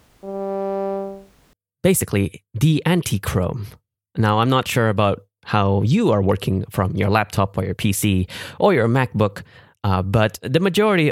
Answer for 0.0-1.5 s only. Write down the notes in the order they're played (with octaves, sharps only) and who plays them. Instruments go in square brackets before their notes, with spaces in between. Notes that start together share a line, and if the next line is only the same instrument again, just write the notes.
[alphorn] G3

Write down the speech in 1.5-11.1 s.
basically the anti Chrome. Now, I'm not sure about how you are working from your laptop or your PC or your MacBook, uh, but the majority